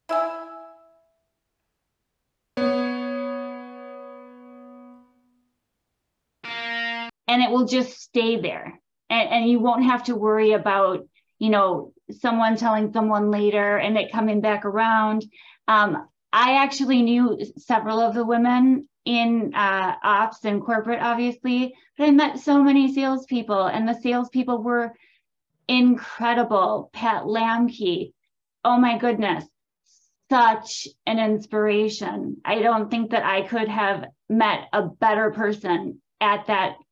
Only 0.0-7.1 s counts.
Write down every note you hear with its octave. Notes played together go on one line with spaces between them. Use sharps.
E4 E5 G#5
B3 C#5
A#4 F5